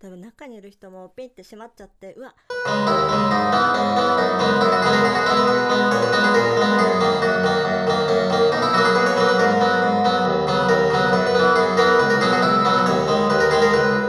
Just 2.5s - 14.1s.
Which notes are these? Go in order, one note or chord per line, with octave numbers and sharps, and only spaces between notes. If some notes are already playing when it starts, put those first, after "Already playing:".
Already playing: B4
C#3 G#3
D#2 E4
C#3 G#3
G#2 D#4
E3 B3
G#2 C#4
E3 B3
F#2 D#4
C#3 G#3 B3
F#2 E4
F#4
C#3 G#3 B3 G#4
A#4
B2 G#4
F#4
G#3 B3 E4
B4
B2 B4
G#3 B3
A#2 C#5
B4
G#3 B3 F#4
G#4
A#2 A#4
G#3 B3
F#2 G#4
D#3 A#3
F#2 F#4
D#3 A#3
F#2
D#3 A#3
F#2 C#4
D#3 A#3
B2 D#4
E4
F#3 A#3 F#4
G#4
B2 B4
C#5
F#3 A#3 B4
B4
G#2 A#4
F#3 B3
G#2
F#3 B3
D#2
C#3 F#3 B3
D#2 A#4
C#3 F#3 B3
F#2 B4
B4
E3 B3
F#2 G#4
E3 B3 A#4
C#2 B4
A#4
B2 F#3 B3 G#4
F#4
C#2 E4
B2 F#3 B3
D#2 C#5
D#3 G#3
D#2 B4
A#4
D#3 G#3 G#4
A#4
C#2 B4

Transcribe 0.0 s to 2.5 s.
多分中にいる人もピンって閉まっちゃってうわ